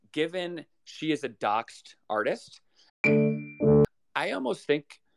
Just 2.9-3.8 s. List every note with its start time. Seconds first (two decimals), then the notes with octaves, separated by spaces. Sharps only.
3.04 D3 A3 D4 D7
3.60 D3 A3 D4